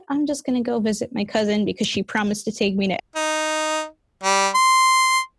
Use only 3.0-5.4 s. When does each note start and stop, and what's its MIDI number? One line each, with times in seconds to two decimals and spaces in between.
3.16 3.84 63
4.23 4.48 55
4.55 5.19 84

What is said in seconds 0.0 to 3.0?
I'm just going to go visit my cousin because she promised to take me to